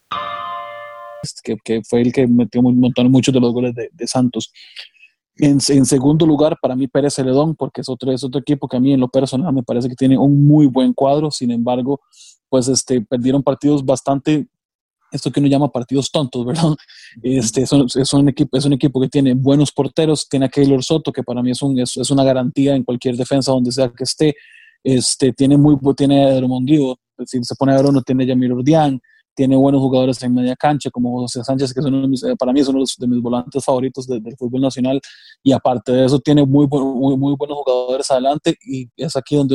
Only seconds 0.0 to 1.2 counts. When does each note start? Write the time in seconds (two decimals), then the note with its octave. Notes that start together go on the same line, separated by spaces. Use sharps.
0.12 D5 F5 C6 D6 D#6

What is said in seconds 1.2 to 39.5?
que, que, fue el que metió un montón, muchos de los goles de, de Santos. En, en, segundo lugar, para mí Pérez Celedón, porque es otro, es otro equipo que a mí en lo personal me parece que tiene un muy buen cuadro, sin embargo, pues este, perdieron partidos bastante, esto que uno llama partidos tontos, ¿verdad? Este, es, un, equipo, es un equipo que tiene buenos porteros, tiene a Keylor Soto, que para mí es, un, es, una garantía en cualquier defensa donde sea que esté, este, tiene muy tiene a si se pone a ver uno tiene a Yamir Urdián, tiene buenos jugadores en media cancha, como José Sánchez, que eh, para mí es uno de mis volantes favoritos del fútbol nacional, y aparte de eso tiene muy, muy, muy, buenos jugadores adelante, y es aquí donde